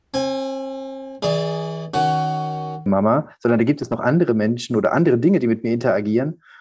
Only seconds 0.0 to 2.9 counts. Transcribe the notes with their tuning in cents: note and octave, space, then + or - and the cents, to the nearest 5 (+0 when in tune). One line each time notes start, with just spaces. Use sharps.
C4 +40 G#5 +0
E3 -35 G#4 -5 D5 +0
D#3 +0 C#4 +10 F#4 +15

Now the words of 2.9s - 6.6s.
Mama, sondern da gibt es noch andere Menschen oder andere Dinge, die mit mir interagieren.